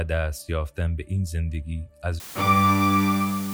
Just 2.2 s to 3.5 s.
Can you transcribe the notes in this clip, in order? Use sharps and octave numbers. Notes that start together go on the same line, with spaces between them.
G2 D6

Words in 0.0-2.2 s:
دست یافتن به این زندگی از